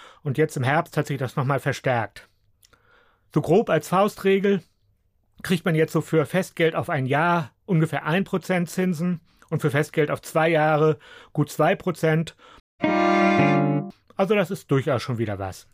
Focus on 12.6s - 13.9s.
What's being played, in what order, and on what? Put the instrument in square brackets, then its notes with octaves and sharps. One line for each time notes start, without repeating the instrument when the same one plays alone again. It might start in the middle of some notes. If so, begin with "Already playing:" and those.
[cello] G3 F4 [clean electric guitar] D#4
[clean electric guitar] D3 C#4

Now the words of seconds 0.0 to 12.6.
Und jetzt im Herbst hat sich das nochmal verstärkt. So grob als Faustregel kriegt man jetzt so für Festgeld auf ein Jahr ungefähr ein Prozent Zinsen und für Festgeld auf zwei Jahre gut zwei Prozent